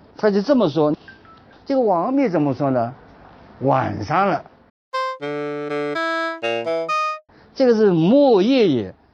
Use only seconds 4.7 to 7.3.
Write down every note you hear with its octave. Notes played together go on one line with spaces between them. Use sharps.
C5
D3
D3
E4
A#2
E3
D#5